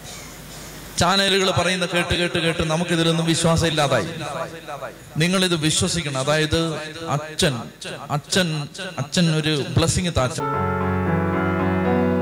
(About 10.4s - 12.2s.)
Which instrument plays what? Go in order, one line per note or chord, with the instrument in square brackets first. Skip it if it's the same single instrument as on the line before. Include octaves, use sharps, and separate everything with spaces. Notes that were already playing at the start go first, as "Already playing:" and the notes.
Already playing: [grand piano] C#3 A4
F#2
F#2
E3
F#2
F#2
B3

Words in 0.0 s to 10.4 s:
ചാനലുകൾ പറയുന്ന കേട്ട് കേട്ട് കേട്ട് നമുക്ക് ഇതിലൊന്നും വിശ്വാസം ഇല്ലാതായി നിങ്ങൾ ഇത് വിശ്വസിക്കണം. അതായത് അച്ഛൻ അച്ഛൻ അച്ഛൻ ഒരു ബ്ലസ്സിങ് താച്ച.